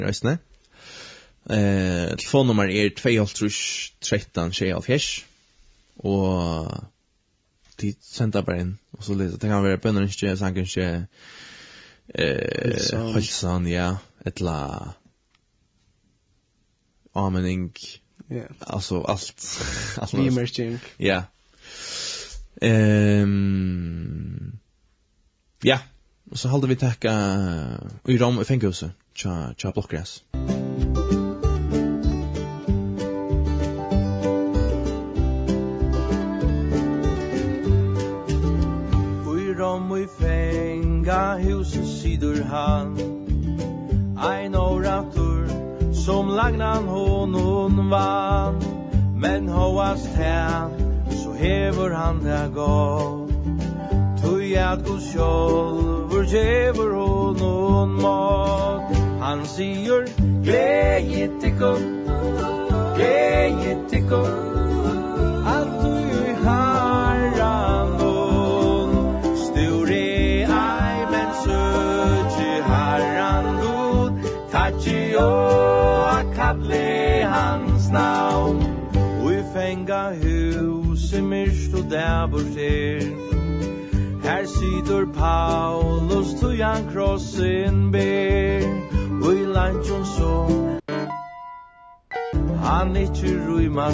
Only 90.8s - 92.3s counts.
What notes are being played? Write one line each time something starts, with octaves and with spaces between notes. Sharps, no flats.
D3 G3 D#4
F5 B5
A#4 F#5 G5 B6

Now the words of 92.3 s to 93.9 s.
han ikkje ruima